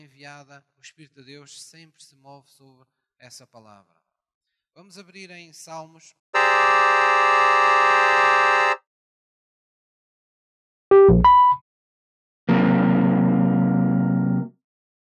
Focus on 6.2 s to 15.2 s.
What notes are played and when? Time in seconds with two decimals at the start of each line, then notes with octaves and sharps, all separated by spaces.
6.35 G4 G#4 C5 D5 A#5 E6
10.91 G4
11.09 A#1
11.25 B5
12.49 C3 F#3 A#3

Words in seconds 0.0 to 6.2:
enviada, o Espírito de Deus sempre se move sobre essa palavra. Vamos abrir em Salmos,